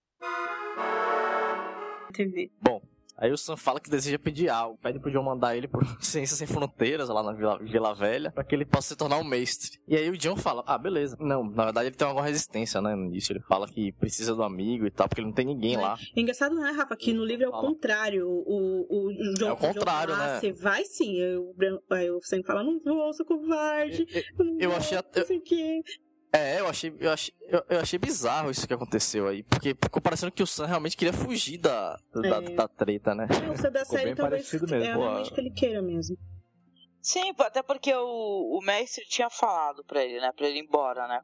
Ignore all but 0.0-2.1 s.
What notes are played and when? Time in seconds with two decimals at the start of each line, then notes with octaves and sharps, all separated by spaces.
0.22 F4 B4 F5 D#6
0.47 G#4
0.76 G3 A#3 E4 F#4 A4 C#5
1.76 G#4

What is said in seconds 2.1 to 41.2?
TV. Bom, aí o Sam fala que deseja pedir algo. Pede pro John mandar ele pro Ciências Sem Fronteiras, lá na Vila, Vila Velha, pra que ele possa se tornar um mestre. E aí o John fala, ah, beleza. Não, na verdade ele tem alguma resistência, né, nisso. Ele fala que precisa do amigo e tal, porque ele não tem ninguém lá. É engraçado, né, Rafa? Que no livro é o contrário. O, o, o John É o contrário, John, ah, né? Você vai sim. Aí o Sam fala, não vou, sou covarde. não Eu vou, achei Não até- sei o quê. É, eu achei, eu achei, eu, eu achei bizarro isso que aconteceu aí. Porque ficou parecendo que o Sam realmente queria fugir da, da, É. da treta, né? O Sam da série talvez é realmente que ele queira mesmo. Sim, pô, até porque o, o mestre tinha falado pra ele, né? Pra ele ir embora, né?